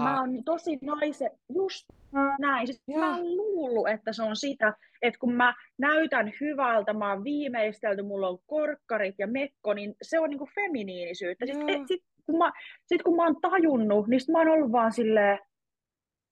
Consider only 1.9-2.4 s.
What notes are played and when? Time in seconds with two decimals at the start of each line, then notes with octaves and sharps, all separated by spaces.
2.15 C#4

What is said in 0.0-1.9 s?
mä oon tosi naisen, just